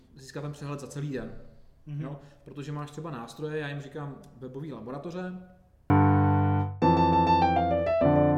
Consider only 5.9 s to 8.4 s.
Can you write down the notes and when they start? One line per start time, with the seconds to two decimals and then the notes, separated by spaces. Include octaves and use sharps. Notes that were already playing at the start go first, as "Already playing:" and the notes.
Already playing: G2 D3
6.82 F2 E3 A5
6.97 A5
7.13 A5
7.27 A5
7.42 G5
7.56 F5
7.71 D5
7.86 E5
8.01 F2 D3 D5
8.16 D5